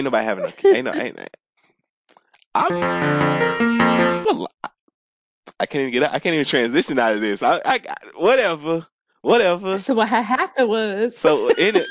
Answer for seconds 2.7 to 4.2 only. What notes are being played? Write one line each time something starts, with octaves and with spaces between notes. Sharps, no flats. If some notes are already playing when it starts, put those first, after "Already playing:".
Already playing: F3
F2
D3
F2
A#4
A#3
F2
F3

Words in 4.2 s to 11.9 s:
would. li- I can't even get out. I can't even transition out of this. I. I whatever. Whatever. So what happened was So in it,